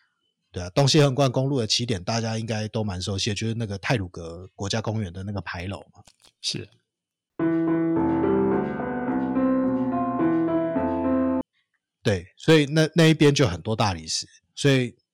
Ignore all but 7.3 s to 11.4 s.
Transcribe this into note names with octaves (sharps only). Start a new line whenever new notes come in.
E3
E3
F1
G3
D2
B3
C2
C4
B2
F4
E3
E4
F2
C4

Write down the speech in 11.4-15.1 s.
对，所以那那一边就很多大理石，所以